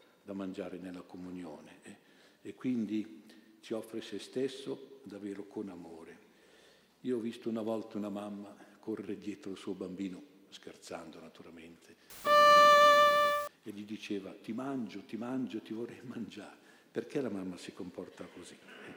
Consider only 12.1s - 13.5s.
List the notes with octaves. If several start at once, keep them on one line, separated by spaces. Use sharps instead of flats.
D5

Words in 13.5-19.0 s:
e gli diceva ti mangio, ti mangio, ti vorrei mangiare. Perché la mamma si comporta così?